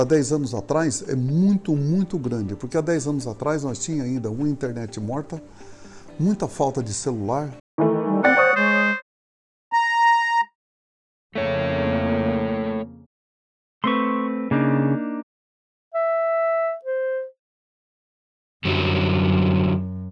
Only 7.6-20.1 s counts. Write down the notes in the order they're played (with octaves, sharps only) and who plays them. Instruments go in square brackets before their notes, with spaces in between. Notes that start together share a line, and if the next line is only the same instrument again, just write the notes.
[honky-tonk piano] D#3 E3 A3
[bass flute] G3
[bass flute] C4 [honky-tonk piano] D5 G5 A6 [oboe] F#5
[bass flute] C5 [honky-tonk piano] C#5 C#6 D#6
[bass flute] G#3 [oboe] C5
[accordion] A#5
[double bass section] F2 C#3 A#3 [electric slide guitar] A3 C#5
[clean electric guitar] A3 C4 B4 [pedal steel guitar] C6 C#6
[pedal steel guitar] C#3 [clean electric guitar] A#3 D4 D#4
[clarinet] E5
C5
[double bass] F#2 [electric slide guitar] D3 F#3 G3